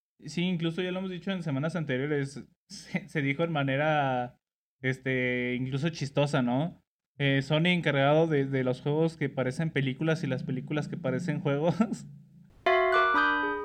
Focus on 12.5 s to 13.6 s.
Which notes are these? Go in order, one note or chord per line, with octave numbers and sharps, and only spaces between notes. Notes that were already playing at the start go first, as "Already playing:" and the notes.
F#4 E5 F5 C6 A6 C7
A#4 D6 F#6
D4 B5 D#6 G6
G#4